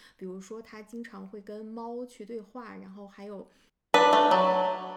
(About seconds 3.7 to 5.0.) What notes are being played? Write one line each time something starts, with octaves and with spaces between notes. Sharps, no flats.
D4 B4
A3
F#3